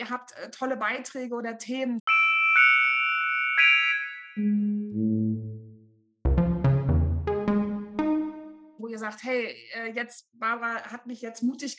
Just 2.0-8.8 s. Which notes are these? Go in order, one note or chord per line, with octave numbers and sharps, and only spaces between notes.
E6 D7 E7
F#6 C#7 F7
G#6 B6 D7 D#7 F7
G#3
A2
C#2
F3
C#3
E2
G#3
G#3
D#4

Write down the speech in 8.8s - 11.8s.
wo ihr sagt, hey, äh, jetzt Barbara hat mich jetzt mutig